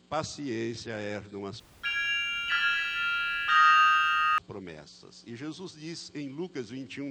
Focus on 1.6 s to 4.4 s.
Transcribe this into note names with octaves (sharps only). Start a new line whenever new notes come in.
F6 G#6 D7 F7
F6 G#6 A6 B6 E7 F#7
D#6 F6 G6 A#6 E7 F7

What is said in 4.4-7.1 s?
promessas. E Jesus diz em Lucas 21,